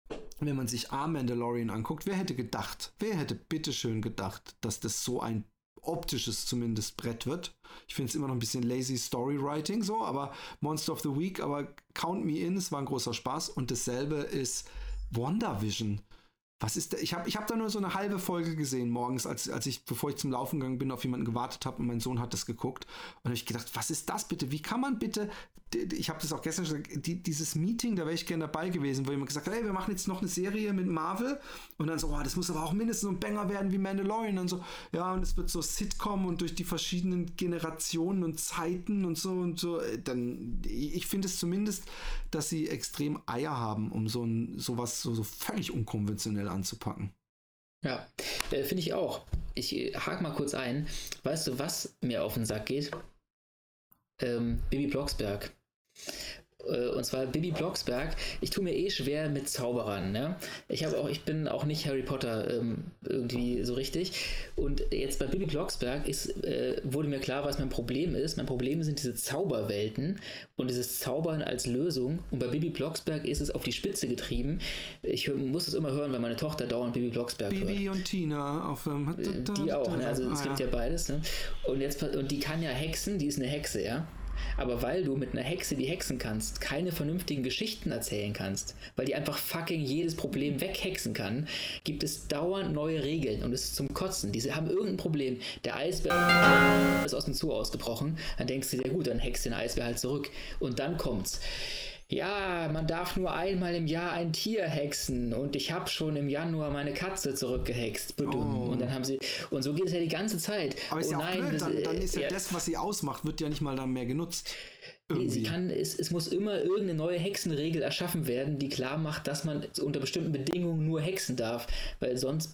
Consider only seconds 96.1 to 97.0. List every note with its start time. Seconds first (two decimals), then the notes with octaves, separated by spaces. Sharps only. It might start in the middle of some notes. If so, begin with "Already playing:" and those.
Already playing: F3 G5
96.29 F5
96.42 G#3 C#4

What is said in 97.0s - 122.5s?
ist aus dem Zoo ausgebrochen. Dann denkst du dir, gut, dann hext den Eisbär halt zurück. Und dann kommt's ja, man darf nur einmal im Jahr ein Tier hexen und ich habe schon im Januar meine Katze zurückgehext. Oh. Und dann haben sie und so geht es ja die ganze Zeit. Aber ist oh, ja nein, blöd, dann, dann ist ja, ja, das, was sie ausmacht, wird ja nicht mal dann mehr genutzt. Nee, sie kann, es, es muss immer irgendeine neue Hexenregel erschaffen werden, die klar macht, dass man unter bestimmten Bedingungen nur hexen darf, weil sonst